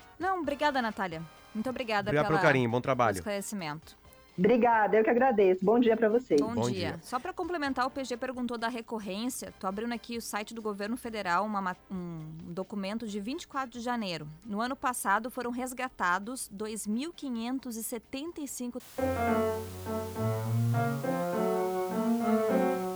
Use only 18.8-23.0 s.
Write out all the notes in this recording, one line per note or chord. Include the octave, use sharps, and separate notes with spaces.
F2 C4
A#3
F#2 A3
A3
A2 A3
A#2
C#3 A#3
F3 C4
F#3 A3
A3 A#3
A3 A#3
F#3 C4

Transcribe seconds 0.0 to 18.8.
Não, obrigada, Natália. Muito obrigada Obrigado pelo carinho, bom trabalho. esclarecimento. Obrigada, eu que agradeço. Bom dia para vocês. Bom, Bom dia. dia. Só para complementar, o PG perguntou da recorrência. Tô abrindo aqui o site do governo federal, uma, um documento de 24 de janeiro. No ano passado foram resgatados 2.575